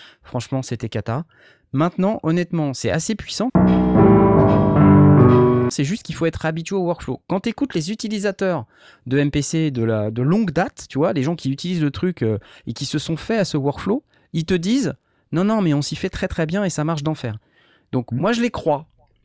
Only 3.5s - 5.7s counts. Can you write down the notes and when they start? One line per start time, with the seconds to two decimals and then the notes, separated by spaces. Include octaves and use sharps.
3.55 B1
3.95 A2 E3 G3
4.36 G1
4.76 G2 D3
5.17 B2